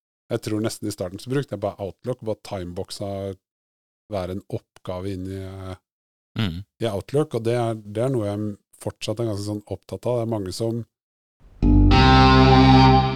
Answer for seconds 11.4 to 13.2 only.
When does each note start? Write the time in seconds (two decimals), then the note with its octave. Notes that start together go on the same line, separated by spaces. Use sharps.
11.62 G1
11.91 C2 C3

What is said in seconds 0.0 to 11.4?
Jeg tror nesten i starten så brukte jeg bare Outlook, bare timeboxa være en oppgave inn i, Mm. i Outlook, og det er, det er noe jeg fortsatt er ganske sånn opptatt av. Det er mange som